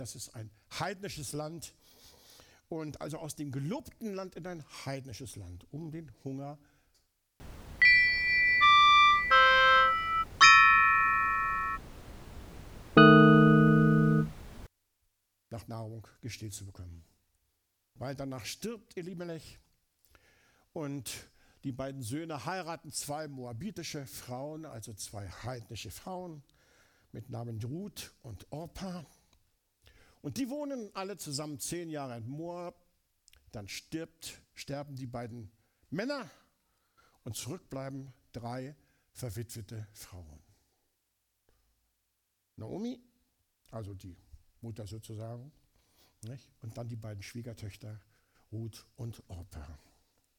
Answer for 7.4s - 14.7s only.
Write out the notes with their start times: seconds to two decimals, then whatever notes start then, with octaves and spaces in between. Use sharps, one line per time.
7.82 B6 D7
8.62 D6
9.31 C5 E6
10.41 C#6 E6 A6 A#6 D7 D#7
12.97 D#3 A3 D#6 F#6